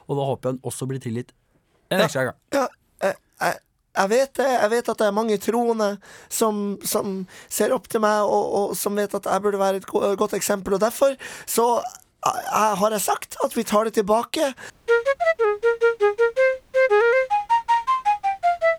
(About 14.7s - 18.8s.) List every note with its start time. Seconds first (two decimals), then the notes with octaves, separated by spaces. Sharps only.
14.88 A#4
15.06 C#5
15.20 F5
15.25 E5
15.39 A#4
15.44 G#4
15.63 A#4
15.81 A#4
16.00 G#4
16.19 A#4
16.37 C5
16.74 C5
16.90 G#4
17.01 A#4
17.13 C5
17.31 G#5
17.50 A#5
17.69 A#5
17.88 C6
18.06 G#5
18.24 G5
18.43 F5
18.62 E5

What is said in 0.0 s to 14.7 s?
Og da håper jeg hun også blir tilgitt en ekstra gang. Ja, jeg, jeg, jeg vet det. Jeg vet at det er mange troende som, som ser opp til meg, og, og som vet at jeg burde være et godt eksempel. Og derfor så har jeg sagt at vi tar det tilbake.